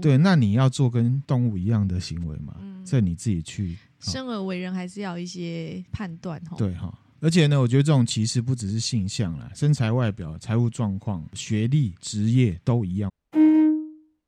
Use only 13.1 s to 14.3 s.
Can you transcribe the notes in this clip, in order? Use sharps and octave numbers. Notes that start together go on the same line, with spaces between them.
D#4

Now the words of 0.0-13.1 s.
对，那你要做跟动物一样的行为嘛？嗯，这你自己去。生而为人，还是要一些判断哈。对哈。而且呢，我觉得这种歧视不只是性向啦，身材、外表、财务状况、学历、职业都一样。